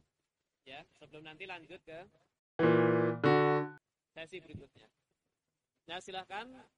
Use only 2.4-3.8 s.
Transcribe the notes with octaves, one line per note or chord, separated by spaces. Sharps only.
A#2 E3
D3 F#4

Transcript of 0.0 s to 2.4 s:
Ya, sebelum nanti lanjut ke